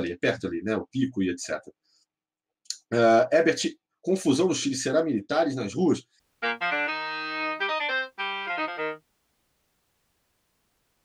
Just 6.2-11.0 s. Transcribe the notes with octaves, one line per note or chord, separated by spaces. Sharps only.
A#2 A#3
F3
D3 D4
D#3 D#4
G3 G4
D#4 D#5
D4 D5
C4 C5
G3 G4
F3 F4
D#3 D#4
F3
D#3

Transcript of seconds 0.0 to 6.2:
ali, é perto ali, né? O Pico e etc. Uh, Ebert, confusão no Chile, será militares nas ruas?